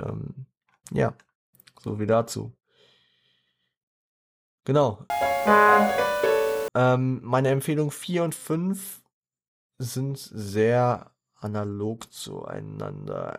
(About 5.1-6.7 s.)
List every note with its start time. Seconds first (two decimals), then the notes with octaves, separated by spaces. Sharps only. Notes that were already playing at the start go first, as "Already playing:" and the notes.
Already playing: F5 G#5
5.21 C#5 F5
5.47 G#3 B4 D5
5.68 F#5
5.72 C#5 F5
5.89 C#5
5.98 B4 D5
6.23 A4 C#5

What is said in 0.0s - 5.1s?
Ähm, ja, so wie dazu. Genau.